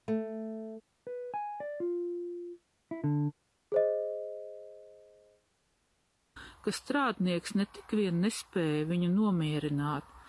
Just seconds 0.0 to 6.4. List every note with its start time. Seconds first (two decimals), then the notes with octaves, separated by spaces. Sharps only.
0.08 A3
1.07 B4
1.34 G#5
1.60 D5
1.80 F4
2.91 E4
3.04 D3
3.72 G#4 C5 D#5